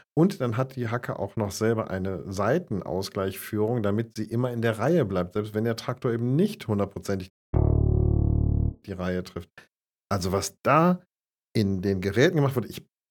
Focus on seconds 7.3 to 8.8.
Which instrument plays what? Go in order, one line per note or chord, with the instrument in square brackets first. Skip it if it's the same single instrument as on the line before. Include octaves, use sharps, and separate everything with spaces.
[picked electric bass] D1